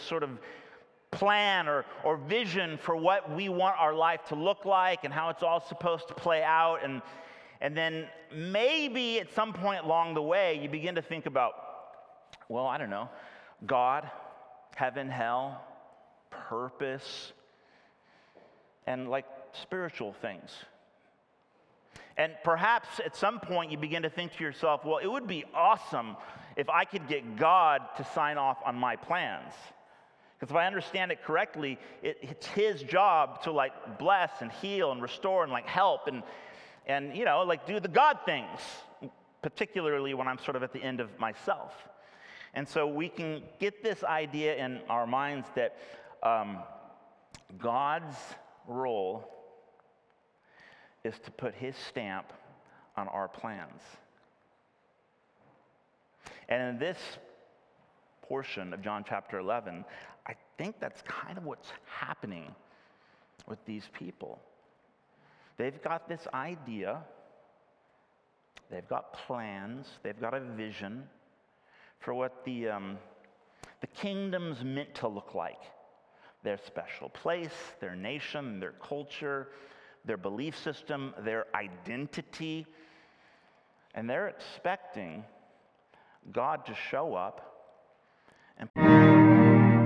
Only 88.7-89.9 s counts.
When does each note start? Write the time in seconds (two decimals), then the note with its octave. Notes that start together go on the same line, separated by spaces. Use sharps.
88.80 A#2 D#3 G3 D#4
89.26 A#2 G3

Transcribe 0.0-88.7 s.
sort of plan or, or vision for what we want our life to look like and how it's all supposed to play out. And, and then maybe at some point along the way, you begin to think about, well, I don't know, God, heaven, hell, purpose, and like spiritual things. And perhaps at some point you begin to think to yourself, well, it would be awesome if I could get God to sign off on my plans. Because if I understand it correctly, it, it's His job to like bless and heal and restore and like help and, and, you know, like do the God things, particularly when I'm sort of at the end of myself. And so we can get this idea in our minds that um, God's role is to put his stamp on our plans. And in this portion of John chapter 11, I think that's kind of what's happening with these people. They've got this idea, they've got plans, they've got a vision for what the, um, the kingdom's meant to look like their special place, their nation, their culture, their belief system, their identity. And they're expecting God to show up and